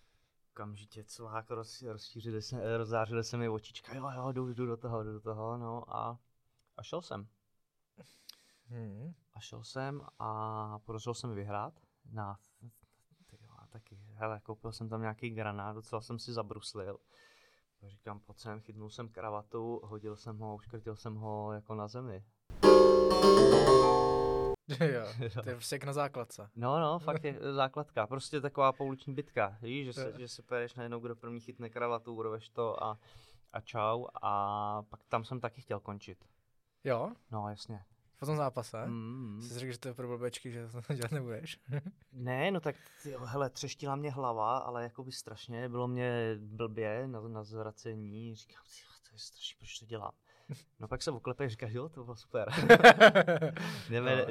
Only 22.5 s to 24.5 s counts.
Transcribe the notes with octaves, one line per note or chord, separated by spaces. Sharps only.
D#3 G3 D#4 F#4 A4 C5
F#3
D#3 G3
A2 C3
A#2 D3
C3 D#3
G4 A#4 F#5 A5